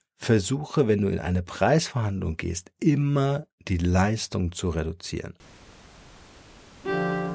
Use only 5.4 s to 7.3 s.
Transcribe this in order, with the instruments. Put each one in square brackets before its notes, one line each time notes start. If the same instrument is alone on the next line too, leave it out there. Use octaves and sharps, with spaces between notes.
[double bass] D3 F3 [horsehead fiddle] G4